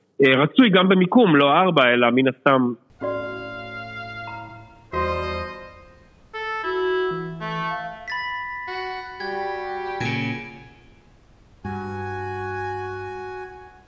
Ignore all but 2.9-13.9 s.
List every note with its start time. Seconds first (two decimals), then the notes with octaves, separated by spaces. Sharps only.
3.01 A2 C#4 F#4 D5 F5
4.27 A#5
4.93 E2 F3 G3 F#4 C5 D#5
6.34 A4
6.64 E4 F#4
7.11 E3
7.41 A3
7.70 F5
8.08 B5 A6 B6
8.68 F#4
9.20 G3 F#4 G4 G#6
10.00 A#2 C#3 G#5 D7
11.65 G2 F#4 G#5